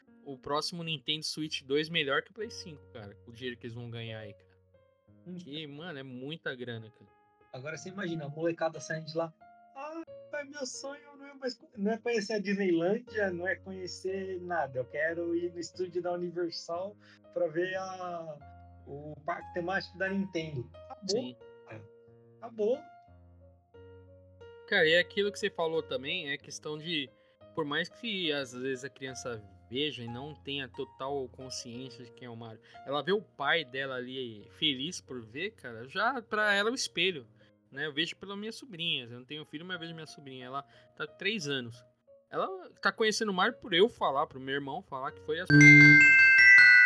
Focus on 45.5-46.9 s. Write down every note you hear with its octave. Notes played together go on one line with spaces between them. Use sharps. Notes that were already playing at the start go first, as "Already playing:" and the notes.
Already playing: D3 G6
C7
G6
E7
G6
B6
F#6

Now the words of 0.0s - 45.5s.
o próximo Nintendo Switch 2 melhor que o Play 5, cara. O dinheiro que eles vão ganhar aí, cara. Hum. Que, mano, é muita grana, cara. Agora você imagina, a molecada saindo de lá. Ah, meu sonho não é, mais, não é conhecer a Disneylândia, não é conhecer nada. Eu quero ir no estúdio da Universal para ver a, o parque temático da Nintendo. Acabou. Sim. Acabou. Cara, e é aquilo que você falou também é questão de. Por mais que às vezes a criança veja e não tenha total consciência de quem é o Mario, ela vê o pai dela ali feliz por ver, cara, já pra ela é o espelho. Né? Eu vejo pela minha sobrinha. Eu não tenho filho, mas vejo minha sobrinha. Ela tá com 3 anos. Ela tá conhecendo o Mario por eu falar, pro meu irmão falar, que foi as